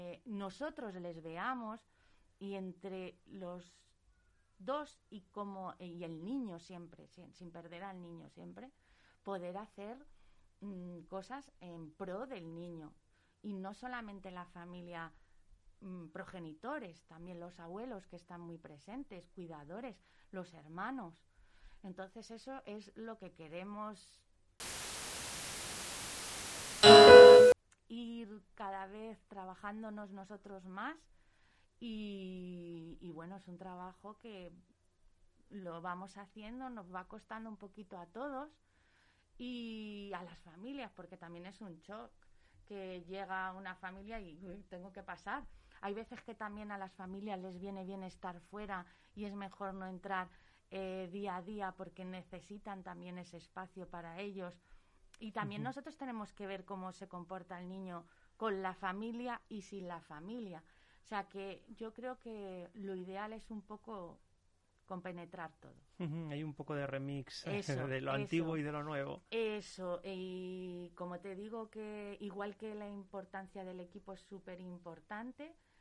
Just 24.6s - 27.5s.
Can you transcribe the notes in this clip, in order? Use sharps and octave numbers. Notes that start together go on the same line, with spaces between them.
A2 C#3 G#3
B4